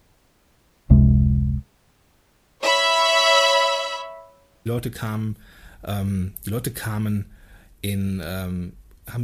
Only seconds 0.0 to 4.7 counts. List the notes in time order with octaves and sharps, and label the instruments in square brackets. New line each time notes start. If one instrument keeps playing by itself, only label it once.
[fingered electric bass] F1 C#2 C3 G#3
[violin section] C#5 E5 B5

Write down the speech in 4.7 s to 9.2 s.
Leute kamen, ähm, die Leute kamen in, ähm, haben